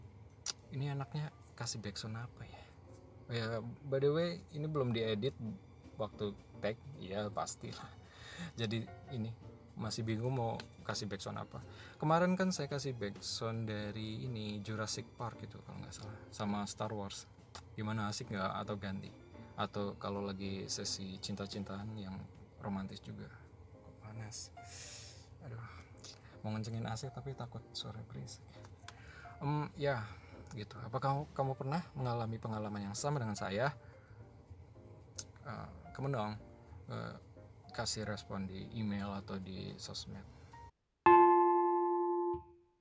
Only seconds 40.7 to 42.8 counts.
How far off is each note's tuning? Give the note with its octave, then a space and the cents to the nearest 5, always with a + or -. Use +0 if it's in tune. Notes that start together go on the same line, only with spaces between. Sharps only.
F4 +0 A5 -20 C6 +0